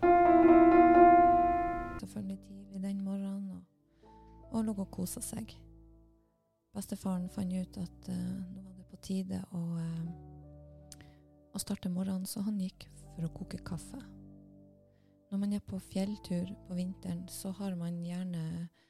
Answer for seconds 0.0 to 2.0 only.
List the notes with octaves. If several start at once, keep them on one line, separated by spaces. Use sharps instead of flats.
F4
E4
F4
E4
F4
F4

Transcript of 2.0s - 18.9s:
selvfølgelig tidlig den morgenen og, og lå og kosa seg. Bestefaren fant ut at uh, nå var det på tide å, uh, å starte morgenen, så han gikk for å koke kaffe. Når man er på fjelltur på vinteren, så har man gjerne